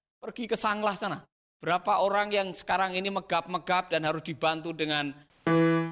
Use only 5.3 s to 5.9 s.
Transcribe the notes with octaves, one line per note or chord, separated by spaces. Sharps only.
E3